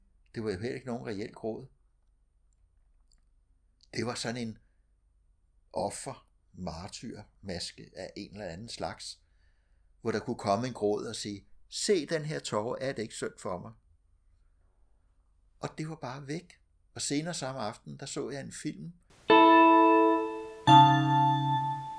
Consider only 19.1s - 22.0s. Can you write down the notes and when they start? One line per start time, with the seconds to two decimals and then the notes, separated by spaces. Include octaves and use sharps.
19.30 E4 A4
20.67 C#3 D#4 F5 A5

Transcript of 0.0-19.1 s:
Det var jo heller ikke nogen reel gråd. Det var sådan en offer, martyr, maske af en eller anden slags, hvor der kunne komme en gråd og sige, se den her tårer, er det ikke synd for mig? Og det var bare væk. Og senere samme aften, der så jeg en film,